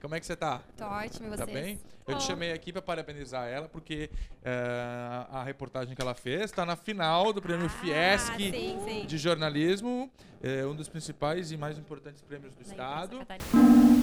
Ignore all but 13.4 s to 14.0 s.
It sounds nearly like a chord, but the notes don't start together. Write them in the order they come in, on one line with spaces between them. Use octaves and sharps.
A#3 D4 B3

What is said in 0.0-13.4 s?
Como é que você tá? Tô ótimo, e vocês? Tá bem? Eu te Ó. chamei aqui para parabenizar ela, porque eh, a reportagem que ela fez está na final do prêmio Fiesc Ah, sim, sim. de jornalismo, eh, um dos principais e mais importantes prêmios do Da Estado.